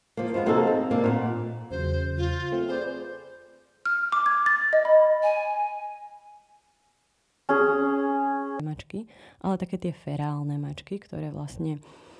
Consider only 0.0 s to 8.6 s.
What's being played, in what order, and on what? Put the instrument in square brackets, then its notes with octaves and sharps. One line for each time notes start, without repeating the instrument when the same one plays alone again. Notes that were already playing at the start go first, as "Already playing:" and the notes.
[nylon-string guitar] F3 A#3
G#3 B3 F4 C5
C3 A#3 D#4 F#4 G#4 A4
C4 F4
C3 A#3 D4
A#2 C#5 F#5
[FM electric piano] E2 C#3 F#3 [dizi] C5
[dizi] F4
[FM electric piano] A3 C4
[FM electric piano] G#4 B4 D5 [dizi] C5
[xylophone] F6
D6
G#6
A6
D#5
B5
[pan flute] G#5
[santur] C#4 G#4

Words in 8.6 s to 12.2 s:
mačky, ale také tie ferálne mačky, ktoré vlastne